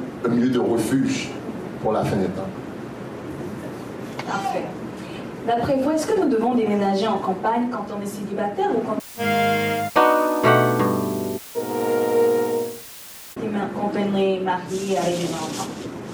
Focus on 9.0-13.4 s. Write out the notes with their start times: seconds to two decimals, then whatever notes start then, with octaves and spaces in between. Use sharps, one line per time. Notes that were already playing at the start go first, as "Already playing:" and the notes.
9.17 G#2 D#3 A#3 F5
9.96 B3 D4 D#4 F#4
10.43 B2 A3 G4 F#5
10.79 G2
11.57 G#2 B2 A#3 A#4